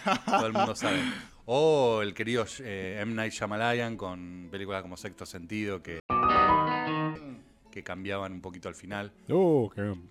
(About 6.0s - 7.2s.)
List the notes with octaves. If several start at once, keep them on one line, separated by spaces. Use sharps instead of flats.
B2 D6
D#6
G3 B3 D#4
D#6
D#3 B5
B3 D#4
D#3